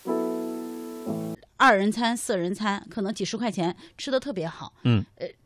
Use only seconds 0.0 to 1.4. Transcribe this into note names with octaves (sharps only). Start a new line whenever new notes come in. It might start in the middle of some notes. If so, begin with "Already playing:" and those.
F#3 B3 E4 A4
A2 E3 A3